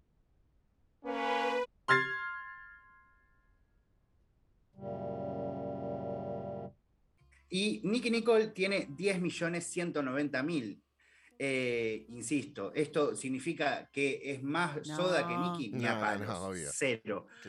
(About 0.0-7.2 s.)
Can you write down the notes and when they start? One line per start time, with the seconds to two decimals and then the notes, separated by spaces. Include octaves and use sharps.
1.05 A#3 C#4 B4
1.88 C6 F6 G#6 A6 C7
4.76 F#2 A#2 C#3 G3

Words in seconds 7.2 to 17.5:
Y Nicky Nicole tiene 10.190.000. Eh, insisto, esto significa que es más soda que Nicky, ni a cero.